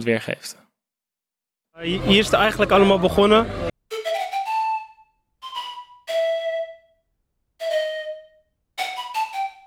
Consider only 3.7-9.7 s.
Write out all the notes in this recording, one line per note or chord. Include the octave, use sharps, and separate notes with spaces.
A4
E5
G5
F#5
G5
A5
C6
B5
E5
E5
D#5
F#5
B5
A5
G5